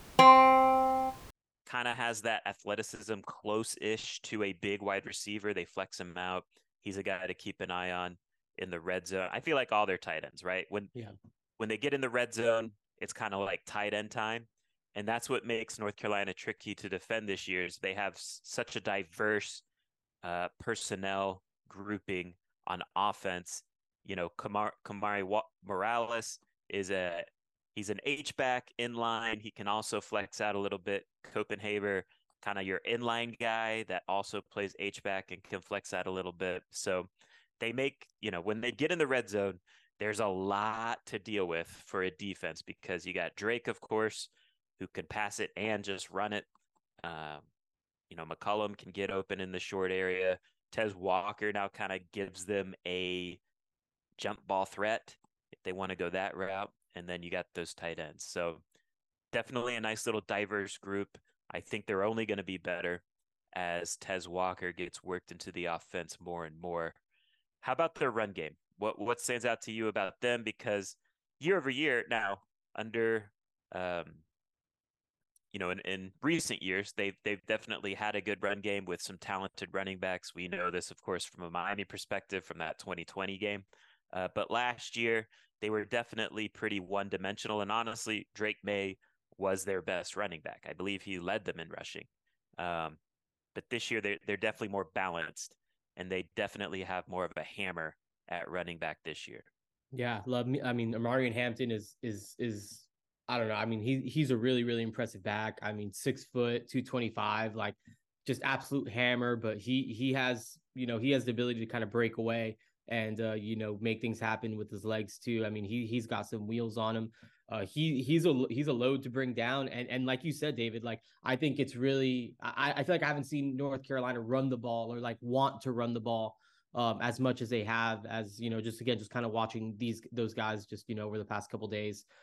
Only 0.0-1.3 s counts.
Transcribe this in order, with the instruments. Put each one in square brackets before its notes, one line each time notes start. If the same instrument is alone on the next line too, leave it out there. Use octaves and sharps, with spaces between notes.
[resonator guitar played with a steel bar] C4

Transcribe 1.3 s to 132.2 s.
kind of has that athleticism close ish to a big wide receiver. They flex him out. He's a guy to keep an eye on in the red zone. I feel like all their tight ends, right? When yeah. when they get in the red zone, it's kind of like tight end time. And that's what makes North Carolina tricky to defend this year. Is they have such a diverse uh, personnel grouping on offense. You know, Kamar, Kamari Morales is a he's an H back in line. He can also flex out a little bit. Copenhaver, kind of your inline guy that also plays H back and can flex out a little bit. So they make you know when they get in the red zone, there's a lot to deal with for a defense because you got Drake, of course, who can pass it and just run it. Um, you know, McCollum can get open in the short area. Tez Walker now kind of gives them a jump ball threat if they want to go that route. And then you got those tight ends. So definitely a nice little diverse group. I think they're only going to be better as Tez Walker gets worked into the offense more and more. How about their run game? What what stands out to you about them? Because year over year now, under um, you know, in, in recent years, they've they've definitely had a good run game with some talented running backs. We know this, of course, from a Miami perspective from that 2020 game. Uh, but last year, they were definitely pretty one dimensional. And honestly, Drake Maye was their best running back. I believe he led them in rushing. Um, but this year, they're, they're definitely more balanced and they definitely have more of a hammer at running back this year. Yeah, love me. I mean, Omarion Hampton is is is I don't know. I mean, he he's a really really impressive back. I mean, six foot, two twenty five, like just absolute hammer. But he he has you know he has the ability to kind of break away and uh, you know make things happen with his legs too. I mean, he he's got some wheels on him. Uh, he he's a he's a load to bring down. And and like you said, David, like I think it's really I, I feel like I haven't seen North Carolina run the ball or like want to run the ball um, as much as they have as you know just again just kind of watching these those guys just you know over the past couple days